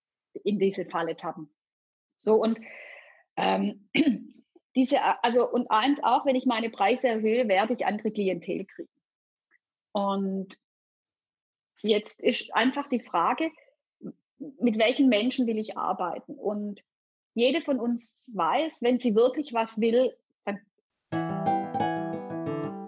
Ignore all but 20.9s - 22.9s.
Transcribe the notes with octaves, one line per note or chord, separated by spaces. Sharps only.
E3 E5 F#5
G3
B3 F5 G5
E3
G5
E3 F#5 G#5
G3
B3
E3
D3
G3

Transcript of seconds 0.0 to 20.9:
in diese Falle tappen. So und ähm, diese, also und eins auch, wenn ich meine Preise erhöhe, werde ich andere Klientel kriegen. Und jetzt ist einfach die Frage, mit welchen Menschen will ich arbeiten? Und jede von uns weiß, wenn sie wirklich was will, dann,